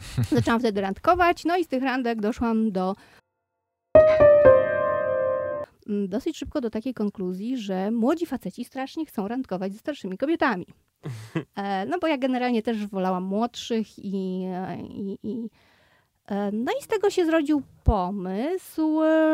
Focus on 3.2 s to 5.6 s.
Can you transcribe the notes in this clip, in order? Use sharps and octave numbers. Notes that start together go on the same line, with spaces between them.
D#5
D5
C5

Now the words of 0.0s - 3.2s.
Zaczęłam wtedy randkować, no i z tych randek doszłam do